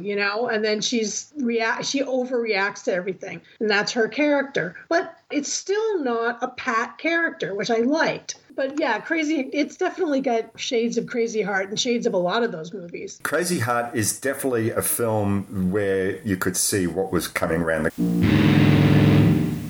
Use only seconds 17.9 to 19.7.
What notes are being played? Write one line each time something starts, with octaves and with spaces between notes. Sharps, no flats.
A#1
D#2 G#2 D3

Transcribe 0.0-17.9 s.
you know, and then she's react she overreacts to everything. And that's her character. But it's still not a pat character, which I liked. But yeah, crazy it's definitely got shades of crazy heart and shades of a lot of those movies. Crazy Heart is definitely a film where you could see what was coming around the